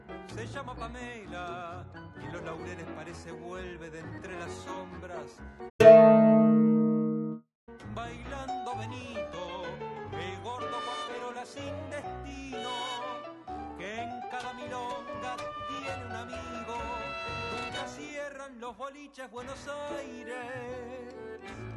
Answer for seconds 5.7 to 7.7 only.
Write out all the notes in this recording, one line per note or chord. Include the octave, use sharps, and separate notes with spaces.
D#3 A3